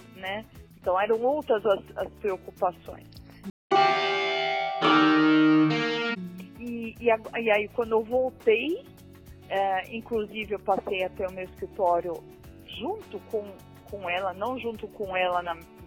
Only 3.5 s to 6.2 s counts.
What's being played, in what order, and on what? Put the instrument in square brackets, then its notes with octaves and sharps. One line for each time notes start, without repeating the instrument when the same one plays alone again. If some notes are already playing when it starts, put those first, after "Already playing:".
[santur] G4 [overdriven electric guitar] E5 F#5
[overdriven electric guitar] D#3 [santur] G#5 D6 E6
[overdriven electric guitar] A#3